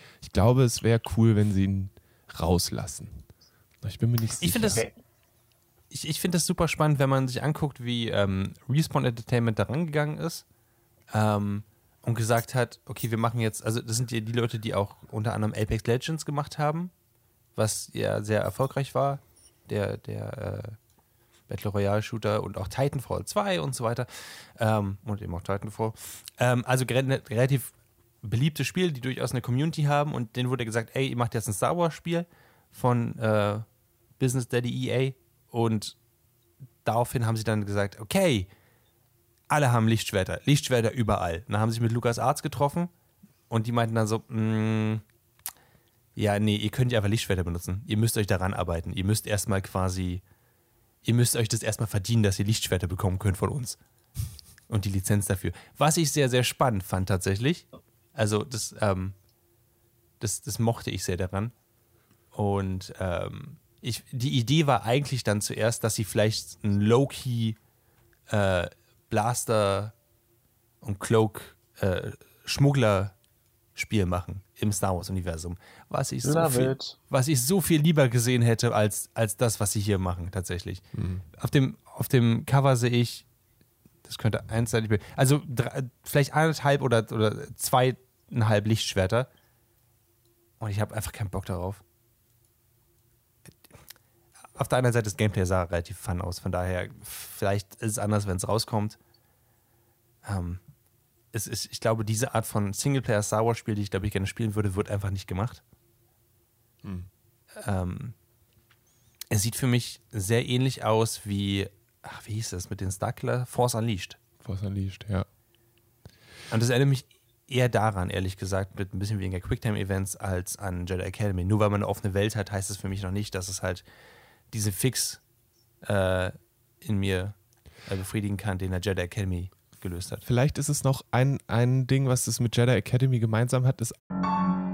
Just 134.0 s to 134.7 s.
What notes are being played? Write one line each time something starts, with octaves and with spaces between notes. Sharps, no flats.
F#1
A5 C#6
F#2